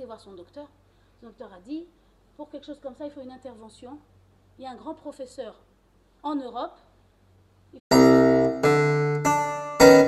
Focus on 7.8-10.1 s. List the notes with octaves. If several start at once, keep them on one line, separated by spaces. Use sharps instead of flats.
C2 A#5
D3
D4
D#3 B3 C#4 A#5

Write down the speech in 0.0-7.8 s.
voir son docteur. Son docteur a dit, pour quelque chose comme ça, il faut une intervention. Il y a un grand professeur en Europe il